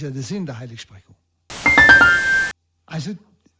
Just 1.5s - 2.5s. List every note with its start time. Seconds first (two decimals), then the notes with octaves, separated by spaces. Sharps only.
1.66 C7
1.78 A6
1.89 G6
2.01 F6